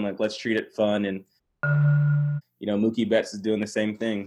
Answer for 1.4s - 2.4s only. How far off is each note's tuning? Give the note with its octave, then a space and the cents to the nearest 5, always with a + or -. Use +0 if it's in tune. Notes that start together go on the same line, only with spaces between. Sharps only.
D3 -10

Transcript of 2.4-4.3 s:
you know, Mookie Betts is doing the same thing.